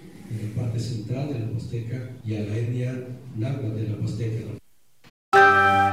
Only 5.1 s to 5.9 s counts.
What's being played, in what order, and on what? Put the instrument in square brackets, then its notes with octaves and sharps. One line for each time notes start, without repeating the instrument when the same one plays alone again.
[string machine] G2 G3 [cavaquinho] G4 D5 D#6 [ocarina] G5 [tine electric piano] E6 G6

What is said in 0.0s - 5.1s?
en la parte central de la Huasteca, y a la etnia náhuatl de la Huasteca.